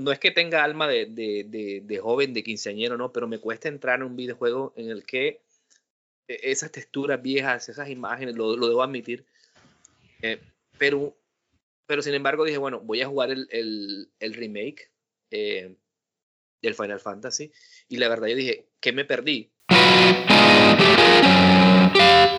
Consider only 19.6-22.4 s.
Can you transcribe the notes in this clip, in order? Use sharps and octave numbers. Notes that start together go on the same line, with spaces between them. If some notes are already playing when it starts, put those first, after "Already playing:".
F#3 F4 F#4 B4
G#3 B3 D4 D#4 F4 G#4
F#3 A3 G4
F4 G#4 A#4
F#3 C4 C#4
G4 F5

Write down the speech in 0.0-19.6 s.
no es que tenga alma de, de, de, joven, de quinceañero, no, pero me cuesta entrar en un videojuego en el que e, esas texturas viejas, esas imágenes, lo, lo debo admitir. Eh, pero, pero sin embargo dije, bueno, voy a jugar el, el, el remake eh, del Final Fantasy. Y la verdad yo dije, ¿qué me perdí?